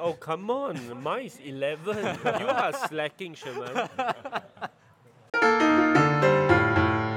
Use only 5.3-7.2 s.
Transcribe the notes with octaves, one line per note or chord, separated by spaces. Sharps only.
A#4
A#3 A4
D#4
A#3
F4
D3 A4
G3 C5
A2 F4
A2